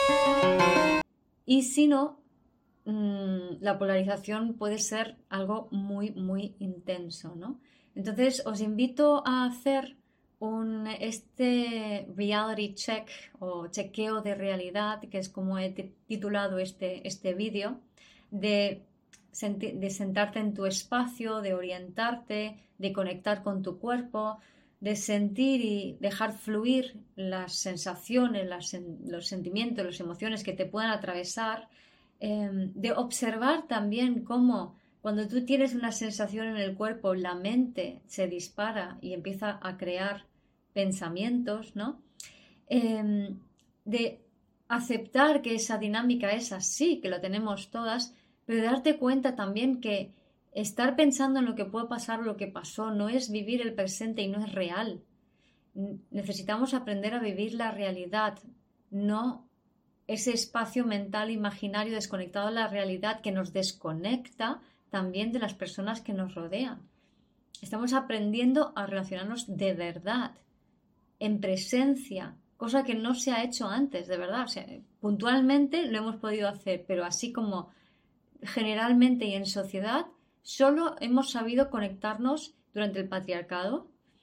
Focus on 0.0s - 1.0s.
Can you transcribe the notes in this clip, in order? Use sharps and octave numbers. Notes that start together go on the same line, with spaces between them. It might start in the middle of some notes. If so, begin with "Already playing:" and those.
Already playing: C#5
D4
C#4
F#3
F3 C5
D#4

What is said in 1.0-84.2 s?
Y si no, mm, la polarización puede ser algo muy, muy intenso, ¿no? Entonces os invito a hacer este reality check o chequeo de realidad, que es como he titulado este, este vídeo, de, de sentarte en tu espacio, de orientarte, de conectar con tu cuerpo, de sentir y dejar fluir las sensaciones, los sentimientos, las emociones que te puedan atravesar, em, de observar también cómo cuando tú tienes una sensación en el cuerpo, la mente se dispara y empieza a crear pensamientos, ¿no? Em, de aceptar que esa dinámica es así, que lo tenemos todas, pero darte cuenta también que estar pensando en lo que puede pasar o lo que pasó no es vivir el presente y no es real. Necesitamos aprender a vivir la realidad, no ese espacio mental imaginario desconectado de la realidad que nos desconecta también de las personas que nos rodean. Estamos aprendiendo a relacionarnos de verdad en presencia, cosa que no se ha hecho antes, de verdad. O sea, puntualmente lo hemos podido hacer, pero así como generalmente y en sociedad, solo hemos sabido conectarnos durante el patriarcado